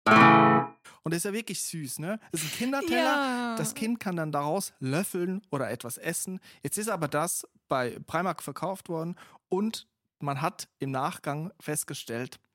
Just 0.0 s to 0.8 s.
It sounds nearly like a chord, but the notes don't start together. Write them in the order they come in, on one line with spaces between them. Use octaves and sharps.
A2 A3 E3 C#3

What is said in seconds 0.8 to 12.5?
Und der ist ja wirklich süß, ne? Es ist ein Kinderteller. Ja. Das Kind kann dann daraus löffeln oder etwas essen. Jetzt ist aber das bei Primark verkauft worden und man hat im Nachgang festgestellt,